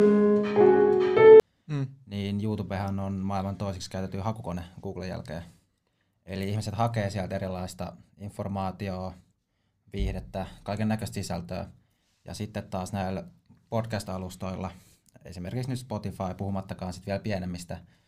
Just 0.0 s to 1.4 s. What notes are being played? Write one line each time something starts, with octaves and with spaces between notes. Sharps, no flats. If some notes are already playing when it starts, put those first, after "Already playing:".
Already playing: G#3
G#4
F#4
A4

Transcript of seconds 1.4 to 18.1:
mm. niin YouTubehan on maailman toiseksi käytetty hakukone Googlen jälkeen. Eli ihmiset hakee sieltä erilaista informaatiota, viihdettä, kaiken näköistä sisältöä. Ja sitten taas näillä podcast-alustoilla– esimerkiksi nyt Spotify, puhumattakaan sitten vielä pienemmistä,